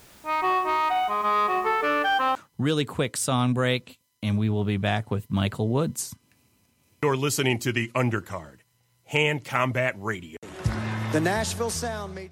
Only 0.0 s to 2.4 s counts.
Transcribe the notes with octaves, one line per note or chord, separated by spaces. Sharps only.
D#4
F#4
D#4
F#5
G#3
G#3
F#4
A4
D4
G5
C4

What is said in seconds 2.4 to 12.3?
Really quick song break, and we will be back with Michael Woods. You're listening to the undercard, Hand Combat Radio. The Nashville Sound made.